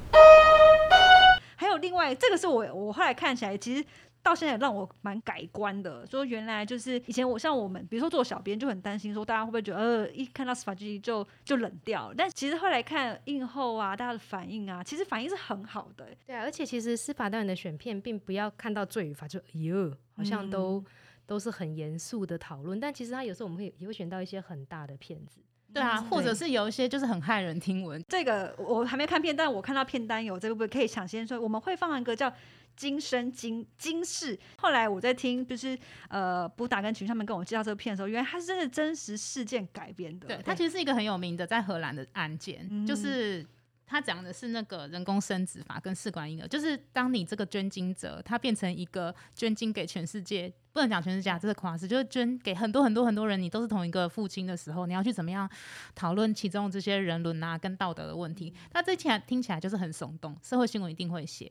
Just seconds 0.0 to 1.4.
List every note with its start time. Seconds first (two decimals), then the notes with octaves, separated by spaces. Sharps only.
0.14 D#5
0.91 F#5